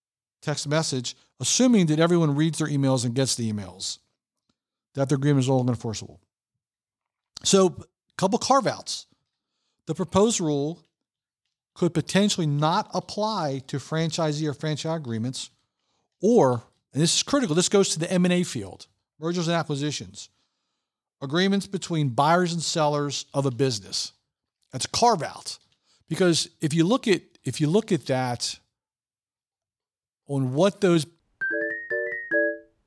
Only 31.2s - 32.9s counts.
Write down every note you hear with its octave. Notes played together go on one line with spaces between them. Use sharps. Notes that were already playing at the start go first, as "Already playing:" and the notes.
G6
E4 A4 D5 G#6
A6
A#6
F#4 A#4 D5 A6
B6
A#6
E4 A4 D5 G#6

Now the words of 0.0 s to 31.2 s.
text message, assuming that everyone reads their emails and gets the emails, that their agreement is all enforceable. So, a couple carve outs. The proposed rule could potentially not apply to franchisee or franchise agreements, or, and this is critical, this goes to the M&A field, mergers and acquisitions, agreements between buyers and sellers of a business. That's a carve out. Because if you look at if you look at that on what those